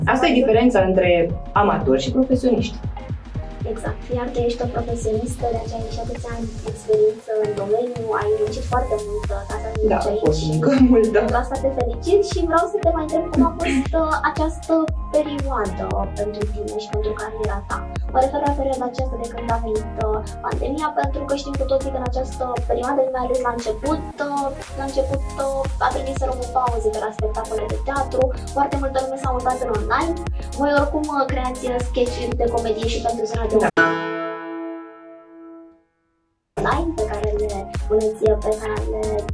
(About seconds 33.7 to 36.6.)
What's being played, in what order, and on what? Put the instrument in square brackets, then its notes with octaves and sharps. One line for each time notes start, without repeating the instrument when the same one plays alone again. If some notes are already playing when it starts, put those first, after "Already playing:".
[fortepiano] E3 F#6 [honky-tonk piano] E4 A4